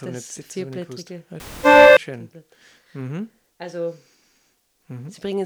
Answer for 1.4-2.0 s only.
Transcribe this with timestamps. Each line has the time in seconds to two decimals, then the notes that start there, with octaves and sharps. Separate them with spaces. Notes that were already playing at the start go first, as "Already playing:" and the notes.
1.64 D4 C5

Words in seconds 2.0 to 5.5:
schön. Kleeblatt. Also sie bringen